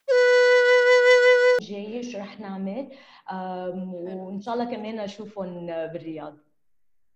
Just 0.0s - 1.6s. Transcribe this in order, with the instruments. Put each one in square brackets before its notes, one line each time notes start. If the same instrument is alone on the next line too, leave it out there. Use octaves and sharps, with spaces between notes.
[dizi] C#5
B4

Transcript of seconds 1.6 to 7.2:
جاي شو رح نعمل. وإن شاء الله كمان أشوفهم بالرياض.